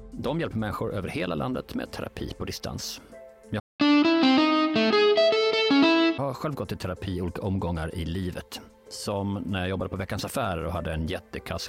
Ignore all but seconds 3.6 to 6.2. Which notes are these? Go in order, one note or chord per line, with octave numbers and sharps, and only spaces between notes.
D4
E4
C4
D#4
A3
G#4
E5
A4
A4
C#4
E4